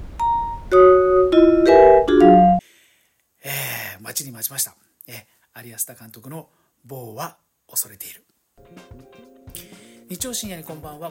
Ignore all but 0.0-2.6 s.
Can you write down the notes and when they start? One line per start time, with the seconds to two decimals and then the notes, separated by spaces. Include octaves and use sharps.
0.20 A#5
0.72 F#4 C#5 D#6
1.32 E4 F4 D#5
1.66 G4 A#4 B4 E5 G#5
2.08 D4 F4 F#4 G#4
2.21 F#3 F5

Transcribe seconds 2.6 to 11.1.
えー、待ちに待ちました。えー、有安田監督の棒は恐れている。日曜深夜にこんばんは。